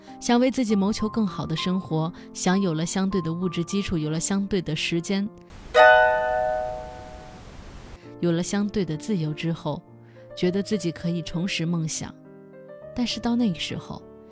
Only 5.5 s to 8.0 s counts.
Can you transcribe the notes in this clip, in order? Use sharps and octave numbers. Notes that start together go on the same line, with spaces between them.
B4 D#5 F#5 A5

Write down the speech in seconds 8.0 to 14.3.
有了相对的自由之后，觉得自己可以重拾梦想。但是到那个时候，